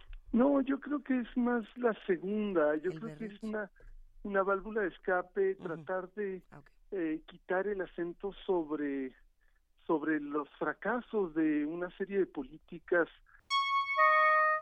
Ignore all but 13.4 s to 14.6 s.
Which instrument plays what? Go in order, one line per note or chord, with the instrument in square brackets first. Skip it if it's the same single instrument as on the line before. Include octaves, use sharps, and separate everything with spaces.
[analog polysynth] C#6
[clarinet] D#5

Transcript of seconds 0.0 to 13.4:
No, yo creo que es más la segunda. Yo creo que es una, una válvula de escape, tratar de Ah, eh, quitar el acento sobre, sobre los fracasos de una serie de políticas